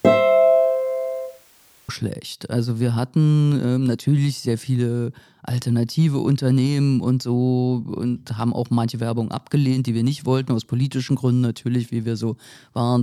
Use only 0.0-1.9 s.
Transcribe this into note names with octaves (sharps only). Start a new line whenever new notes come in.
C5 E5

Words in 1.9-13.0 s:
schlecht. Also wir hatten ähm, natürlich sehr viele alternative Unternehmen und so und haben auch manche Werbung abgelehnt, die wir nicht wollten, aus politischen Gründen natürlich, wie wir so waren,